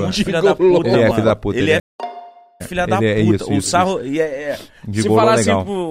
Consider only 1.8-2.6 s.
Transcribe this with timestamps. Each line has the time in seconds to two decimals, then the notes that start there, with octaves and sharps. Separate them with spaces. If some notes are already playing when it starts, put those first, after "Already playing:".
2.00 F5 A#5